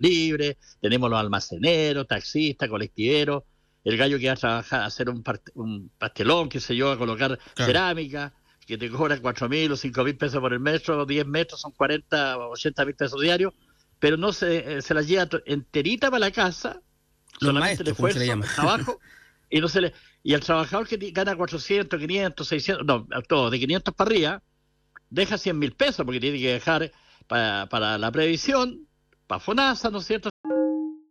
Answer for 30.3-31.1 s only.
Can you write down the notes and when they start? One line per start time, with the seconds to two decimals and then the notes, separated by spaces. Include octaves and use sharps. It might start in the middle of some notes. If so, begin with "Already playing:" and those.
30.45 D#4
30.50 C5
30.56 D#4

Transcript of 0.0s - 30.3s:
libres, tenemos los almaceneros, taxistas, colectiveros, el gallo que va a trabajar, a hacer un, pastelón, qué sé yo, a colocar cerámica, que te cobran cuatro mil o cinco mil pesos por el metro, 10 metros, son 40 o 80 mil pesos diarios, pero no se, eh, se las lleva enterita para la casa, Los solamente el esfuerzo, se le trabajo, y no se le, y el trabajador que gana 400, 500, 600, no, todo, de 500 para arriba, deja 100 mil pesos porque tiene que dejar para, para la previsión, para FONASA, ¿no es cierto?